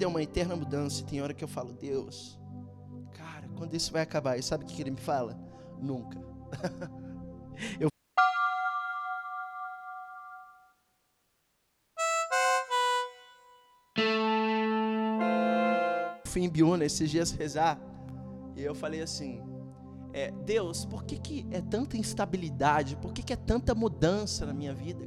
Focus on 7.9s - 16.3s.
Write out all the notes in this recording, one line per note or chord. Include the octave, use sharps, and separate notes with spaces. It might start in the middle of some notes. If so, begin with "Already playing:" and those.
F#5 D6 F6
E5
C5 F#5
B4
A3
E3 F4 C5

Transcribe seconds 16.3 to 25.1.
fui em Biúna esses dias rezar e eu falei assim: é, Deus, por que, que é tanta instabilidade? Por que, que é tanta mudança na minha vida,